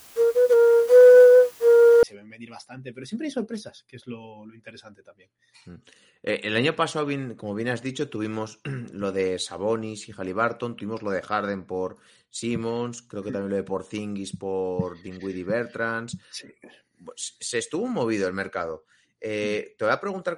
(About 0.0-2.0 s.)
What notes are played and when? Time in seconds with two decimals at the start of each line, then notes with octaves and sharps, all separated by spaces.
0.17 A#4
0.35 B4
0.49 B4
0.53 A#4
0.89 B4
1.61 A#4